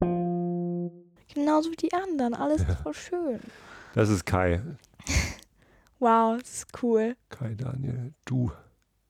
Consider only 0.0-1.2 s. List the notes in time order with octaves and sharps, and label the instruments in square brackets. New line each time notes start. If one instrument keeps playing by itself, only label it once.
[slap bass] F3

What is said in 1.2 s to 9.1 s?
Genauso wie die anderen. Alles ist voll schön. Das ist Kai. Wow, das ist cool. Kai Daniel, du.